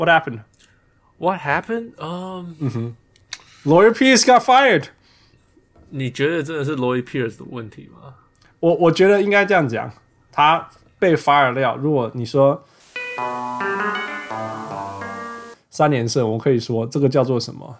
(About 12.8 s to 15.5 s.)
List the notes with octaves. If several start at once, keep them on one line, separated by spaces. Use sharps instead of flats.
B4
B2
G3
G#3
F#5
D4
A2
D3
G2
A#3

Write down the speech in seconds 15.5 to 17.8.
三连胜，我可以说这个叫做什么？